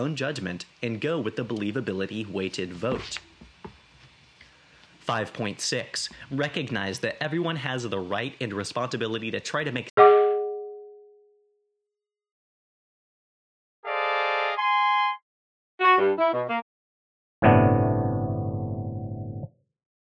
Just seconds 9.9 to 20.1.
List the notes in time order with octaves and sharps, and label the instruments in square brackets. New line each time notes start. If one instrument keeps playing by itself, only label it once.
[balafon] G#4 D#5 F#5 D6
[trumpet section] G#4 A4 C5 D5 D#5 F5
G#5 C6
[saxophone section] F#4
G2
E4
B2
A#3
[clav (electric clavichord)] G1 A2 C3 A3 B3 D4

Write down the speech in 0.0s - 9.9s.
own judgment and go with the believability weighted vote. 5.6 Recognize that everyone has the right and responsibility to try to make